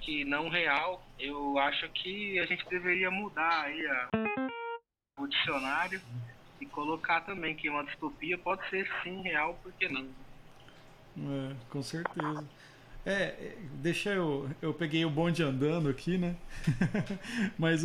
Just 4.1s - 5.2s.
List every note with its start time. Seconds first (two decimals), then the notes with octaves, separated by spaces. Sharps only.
4.14 A3
4.25 G#4
4.37 C4
4.49 A#4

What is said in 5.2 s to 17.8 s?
o dicionário e colocar também que uma distopia pode ser sim real, por que não? É, com certeza. É, deixa eu. Eu peguei o bonde andando aqui, né? mas